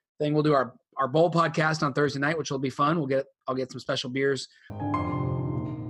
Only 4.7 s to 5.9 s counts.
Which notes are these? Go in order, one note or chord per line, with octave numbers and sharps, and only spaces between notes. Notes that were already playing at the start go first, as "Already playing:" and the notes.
Already playing: G#1 G#3 G5
D3 G#5
F2 C6
C3
F2
D#3
A#1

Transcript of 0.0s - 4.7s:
thing. We'll do our our bowl podcast on Thursday night, which will be fun. We'll get I'll get some special beers